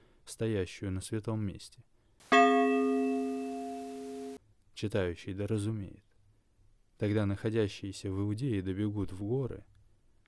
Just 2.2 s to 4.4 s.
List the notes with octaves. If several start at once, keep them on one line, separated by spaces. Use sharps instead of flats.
C4 G#4 F5 E7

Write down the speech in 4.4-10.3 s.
читающий да разумеет, тогда находящиеся в Иудее добегут в горы,